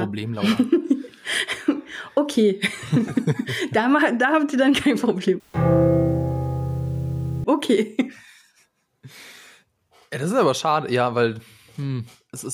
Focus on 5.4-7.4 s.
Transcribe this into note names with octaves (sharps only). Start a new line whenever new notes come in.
E2 C3 E3